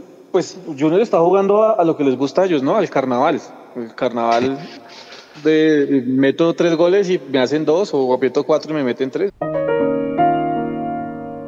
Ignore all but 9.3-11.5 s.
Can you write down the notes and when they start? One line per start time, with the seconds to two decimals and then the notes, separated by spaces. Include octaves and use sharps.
9.41 D#3 D#5
9.54 C#5
9.68 A#4
9.79 A#3 C#4 C#5
10.18 D#3 F4 F5
10.56 A#3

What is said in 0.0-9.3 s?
pues Junior está jugando a, lo que les gusta a ellos, ¿no? Al carnaval. El carnaval de meto tres goles y me hacen dos, o aprieto cuatro y me meten tres.